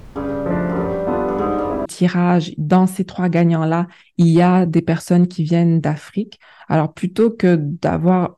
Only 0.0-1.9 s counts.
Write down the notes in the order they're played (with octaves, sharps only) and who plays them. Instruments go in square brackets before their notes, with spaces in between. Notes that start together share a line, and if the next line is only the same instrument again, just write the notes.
[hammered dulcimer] G2 [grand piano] C#3
[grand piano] F3 A3 D4
[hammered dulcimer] F#2
[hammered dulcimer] G2 [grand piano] G3
[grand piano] B3 D4 F4 A4
[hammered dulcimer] G2
[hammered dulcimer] G#2 [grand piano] G#3
[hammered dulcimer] G2
[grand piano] C4 E4